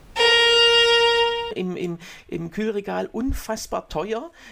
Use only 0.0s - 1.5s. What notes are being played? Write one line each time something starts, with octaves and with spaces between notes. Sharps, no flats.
A#4